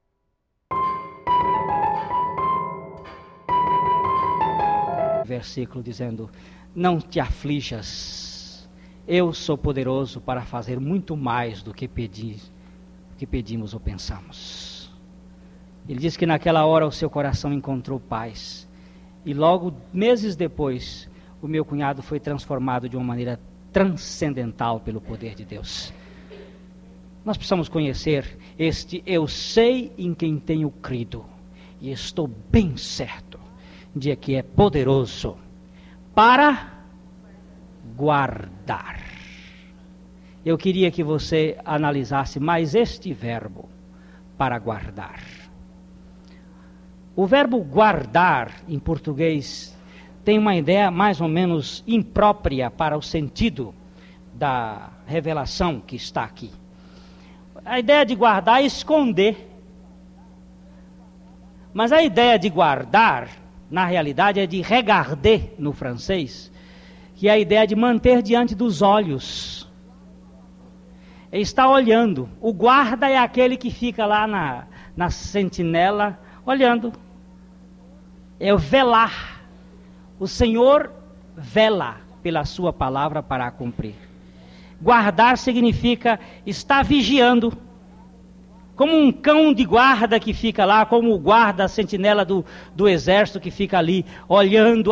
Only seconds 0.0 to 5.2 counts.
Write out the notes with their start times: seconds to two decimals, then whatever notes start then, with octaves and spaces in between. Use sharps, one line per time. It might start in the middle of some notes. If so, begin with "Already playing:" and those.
0.71 C6
1.27 B5
1.41 B5
1.54 A5
1.69 G#5
1.83 A5
2.10 B5
2.38 C6
3.49 B5
3.67 B5
3.85 B5
4.04 C6
4.23 B5
4.41 A5
4.59 G#5
4.87 F5
4.98 E5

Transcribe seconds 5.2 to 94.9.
versículo dizendo: Não te aflijas, eu sou poderoso para fazer muito mais do que, pedi, que pedimos ou pensamos. Ele diz que naquela hora o seu coração encontrou paz. E logo, meses depois, o meu cunhado foi transformado de uma maneira transcendental pelo poder de Deus. Nós precisamos conhecer este eu sei em quem tenho crido e estou bem certo de que é poderoso para guardar. Eu queria que você analisasse mais este verbo para guardar. O verbo guardar em português tem uma ideia mais ou menos imprópria para o sentido da revelação que está aqui. A ideia de guardar é esconder. Mas a ideia de guardar, na realidade, é de regarder no francês, que é a ideia de manter diante dos olhos. É estar olhando. O guarda é aquele que fica lá na, na sentinela, olhando. É o velar. O Senhor vela pela sua palavra para cumprir. Guardar significa estar vigiando. Como um cão de guarda que fica lá, como o guarda, a sentinela do, do exército que fica ali, olhando